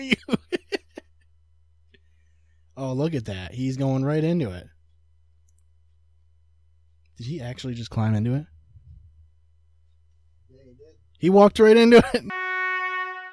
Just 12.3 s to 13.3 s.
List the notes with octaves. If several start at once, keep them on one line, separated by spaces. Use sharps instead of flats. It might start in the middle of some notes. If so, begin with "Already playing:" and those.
Already playing: F#4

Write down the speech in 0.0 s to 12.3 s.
you. oh, look at that. He's going right into it. Did he actually just climb into it? Yeah, he did. He walked right into it.